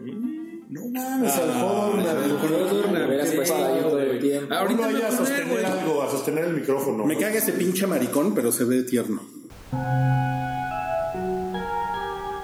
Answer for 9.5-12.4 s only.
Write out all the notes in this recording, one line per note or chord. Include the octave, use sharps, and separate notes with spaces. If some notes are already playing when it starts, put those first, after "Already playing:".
C3 F#5 G#5
E5
F#3
A#4 G#5
G4 G#5